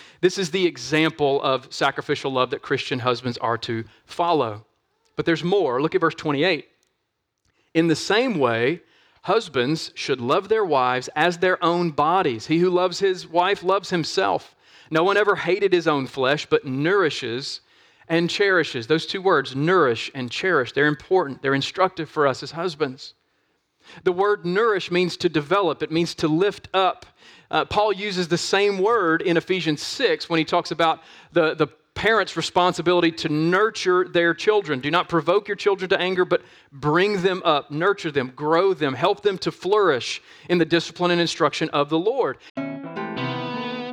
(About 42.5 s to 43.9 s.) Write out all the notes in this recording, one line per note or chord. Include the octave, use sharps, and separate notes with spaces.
B2 D#3 C#4 E5
E3 C4 E4
G#3 A3 G4
C3 D#3 B3
A#3 A4 A#4